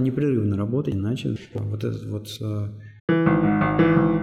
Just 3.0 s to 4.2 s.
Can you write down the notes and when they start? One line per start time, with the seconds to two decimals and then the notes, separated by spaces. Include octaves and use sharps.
3.09 E3
3.26 G#1
3.43 G#2
3.61 G#1
3.79 E3
3.96 G#1